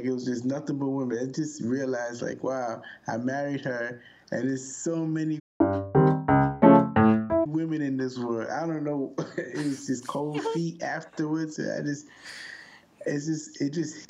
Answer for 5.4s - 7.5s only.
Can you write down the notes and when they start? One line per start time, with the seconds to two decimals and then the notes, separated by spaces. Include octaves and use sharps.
5.60 G2
5.95 D#3 G3 C4
6.28 C#2
6.62 C#3 F3 A3 C#4
6.96 A2
7.30 E4